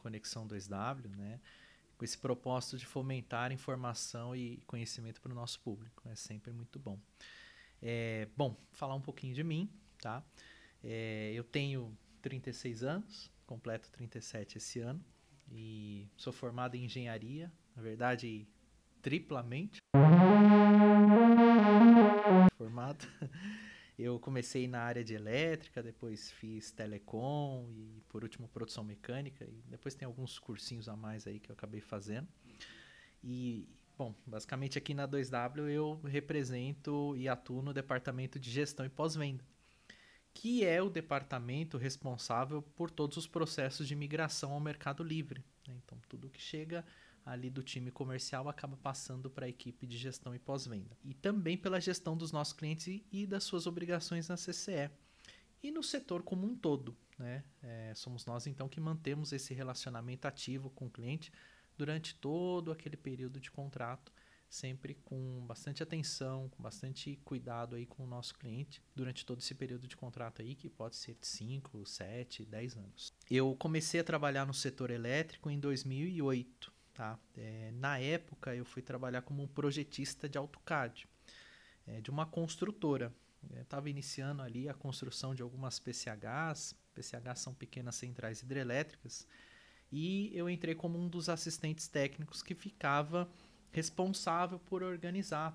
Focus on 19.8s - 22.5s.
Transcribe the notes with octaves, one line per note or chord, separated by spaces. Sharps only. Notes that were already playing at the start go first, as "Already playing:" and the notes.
C#3
D#3
F3
F#3
G#3
G#3
A#3
A#3
G#3
A#3
A#3
G#3
F#3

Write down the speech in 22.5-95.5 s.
formado. Eu comecei na área de elétrica, depois fiz telecom e por último produção mecânica e depois tem alguns cursinhos a mais aí que eu acabei fazendo. E bom, basicamente aqui na 2W eu represento e atuo no departamento de gestão e pós-venda, que é o departamento responsável por todos os processos de migração ao mercado livre. Né? Então tudo que chega ali do time comercial acaba passando para a equipe de gestão e pós-venda. E também pela gestão dos nossos clientes e das suas obrigações na CCE. E no setor como um todo. Né? É, somos nós então que mantemos esse relacionamento ativo com o cliente durante todo aquele período de contrato, sempre com bastante atenção, com bastante cuidado aí com o nosso cliente durante todo esse período de contrato aí, que pode ser de 5, 7, 10 anos. Eu comecei a trabalhar no setor elétrico em 2008 Tá? É, na época, eu fui trabalhar como um projetista de AutoCAD, é, de uma construtora. Estava iniciando ali a construção de algumas PCHs. PCHs são pequenas centrais hidrelétricas. E eu entrei como um dos assistentes técnicos que ficava responsável por organizar